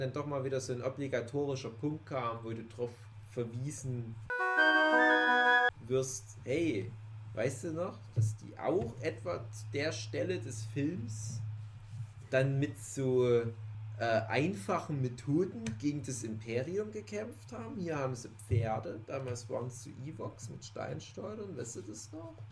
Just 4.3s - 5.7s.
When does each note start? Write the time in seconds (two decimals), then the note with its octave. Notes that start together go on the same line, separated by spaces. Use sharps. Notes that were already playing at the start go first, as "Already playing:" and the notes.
Already playing: B4
4.39 F#4
4.57 D#4 G6
4.74 D#4
4.92 B3
4.98 A6
5.09 B4 G#6
5.28 B3
5.45 B4